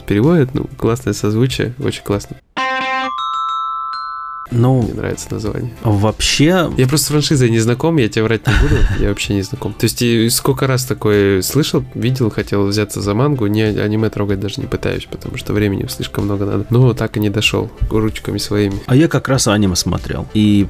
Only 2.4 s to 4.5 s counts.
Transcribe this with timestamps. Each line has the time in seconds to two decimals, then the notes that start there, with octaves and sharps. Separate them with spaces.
2.58 C4 C6
2.81 C4
3.04 D6
3.18 E6
3.34 E6
3.49 E6
3.93 F#6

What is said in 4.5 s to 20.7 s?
Ну, мне нравится название. Вообще... Я просто с франшизой не знаком, я тебе врать не буду, я вообще не знаком. То есть, сколько раз такое слышал, видел, хотел взяться за мангу, не аниме трогать даже не пытаюсь, потому что времени слишком много надо. Но так и не дошел ручками своими. А я как раз аниме смотрел, и